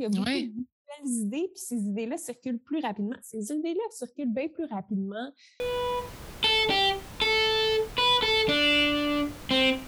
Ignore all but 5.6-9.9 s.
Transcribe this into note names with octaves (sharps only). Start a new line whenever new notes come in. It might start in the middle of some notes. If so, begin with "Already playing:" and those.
Already playing: B4
A4
G4
A4
B4
A4
D4
C4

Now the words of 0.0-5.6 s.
Il y a beaucoup de nouvelles idées, puis ces idées-là circulent plus rapidement. Ces idées-là circulent bien plus rapidement